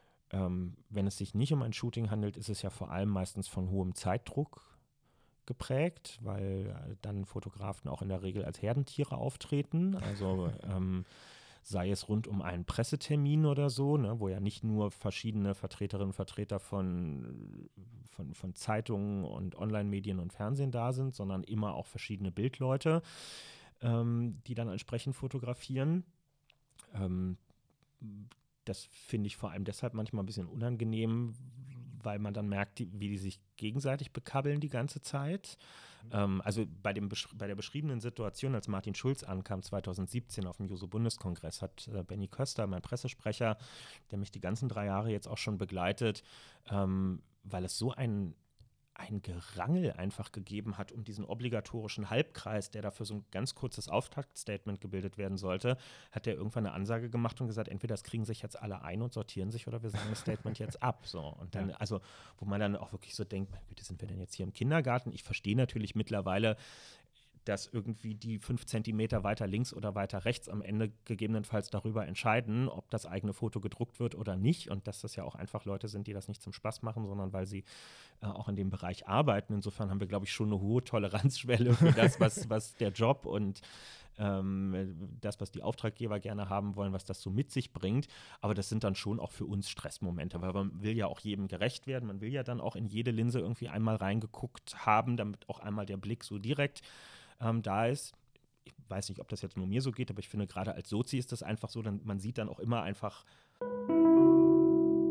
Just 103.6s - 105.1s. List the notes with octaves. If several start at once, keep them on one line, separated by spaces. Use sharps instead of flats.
G#3 B4
C#4 E4
E4
C#3 F#4
C#3
G#3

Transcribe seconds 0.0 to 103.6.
ähm, wenn es sich nicht um ein Shooting handelt, ist es ja vor allem meistens von hohem Zeitdruck geprägt, weil dann Fotografen auch in der Regel als Herdentiere auftreten. Also ähm, sei es rund um einen Pressetermin oder so, ne, wo ja nicht nur verschiedene Vertreterinnen und Vertreter von, von, von Zeitungen und Online-Medien und Fernsehen da sind, sondern immer auch verschiedene Bildleute, ähm, die dann entsprechend fotografieren. Ähm, das finde ich vor allem deshalb manchmal ein bisschen unangenehm, weil man dann merkt, wie die sich gegenseitig bekabbeln die ganze Zeit. Mhm. Ähm, also bei, dem, bei der beschriebenen Situation, als Martin Schulz ankam 2017 auf dem Juso-Bundeskongress, hat äh, Benny Köster, mein Pressesprecher, der mich die ganzen drei Jahre jetzt auch schon begleitet, ähm, weil es so ein ein Gerangel einfach gegeben hat um diesen obligatorischen Halbkreis, der dafür so ein ganz kurzes Auftaktstatement gebildet werden sollte, hat er irgendwann eine Ansage gemacht und gesagt, entweder das kriegen sich jetzt alle ein und sortieren sich oder wir sagen das Statement jetzt ab. So. Und dann, ja. also, wo man dann auch wirklich so denkt, bitte sind wir denn jetzt hier im Kindergarten? Ich verstehe natürlich mittlerweile, dass irgendwie die fünf Zentimeter weiter links oder weiter rechts am Ende gegebenenfalls darüber entscheiden, ob das eigene Foto gedruckt wird oder nicht. Und dass das ja auch einfach Leute sind, die das nicht zum Spaß machen, sondern weil sie äh, auch in dem Bereich arbeiten. Insofern haben wir, glaube ich, schon eine hohe Toleranzschwelle für das, was, was der Job und ähm, das, was die Auftraggeber gerne haben wollen, was das so mit sich bringt. Aber das sind dann schon auch für uns Stressmomente, weil man will ja auch jedem gerecht werden. Man will ja dann auch in jede Linse irgendwie einmal reingeguckt haben, damit auch einmal der Blick so direkt ähm, da ist ich weiß nicht, ob das jetzt nur mir so geht, aber ich finde, gerade als Sozi ist das einfach so, dann, man sieht dann auch immer einfach